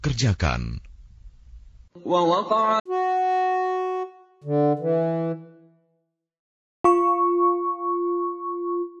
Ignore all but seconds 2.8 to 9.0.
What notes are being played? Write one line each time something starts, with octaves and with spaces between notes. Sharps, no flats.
F#4
D3
E3
F4 C#6